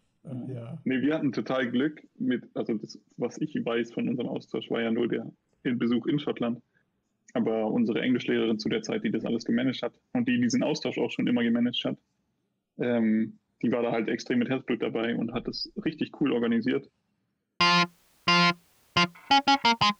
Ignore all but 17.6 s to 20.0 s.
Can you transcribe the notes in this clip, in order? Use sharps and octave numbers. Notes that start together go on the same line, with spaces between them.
F3
F3
F3
C#4
C#4
A#3
G#3